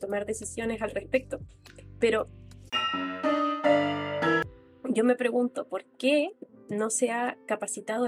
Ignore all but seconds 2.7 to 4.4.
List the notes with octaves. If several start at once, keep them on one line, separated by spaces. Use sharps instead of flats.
E6 A#6 D#7 F7
F#2
D4 D#4
G1 D4 D5 F5 B6
E3 E4 A#4 G#6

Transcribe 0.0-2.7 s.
tomar decisiones al respecto. Pero